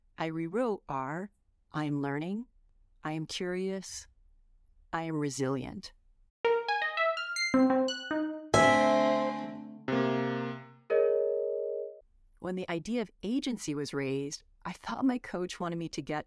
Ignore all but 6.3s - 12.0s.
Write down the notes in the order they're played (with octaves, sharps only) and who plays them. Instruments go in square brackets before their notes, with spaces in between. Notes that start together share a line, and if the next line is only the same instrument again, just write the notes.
[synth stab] A#4
G#5
D#5
E5
F6
C7
C4
C4
F#6
D#4
[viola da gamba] D3 A3 C4 [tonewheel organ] C5 [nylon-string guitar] E5 [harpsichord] G#5
[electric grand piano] C3 A#3
[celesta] G#4 A#4 C#5 D#5